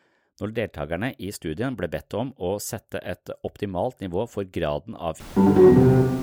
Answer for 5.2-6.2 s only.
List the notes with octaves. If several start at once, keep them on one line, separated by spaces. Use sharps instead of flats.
G2
D3
F#3
E2
C3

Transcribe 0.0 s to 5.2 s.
Når deltakerne i studien ble bedt om å sette et optimalt nivå for graden av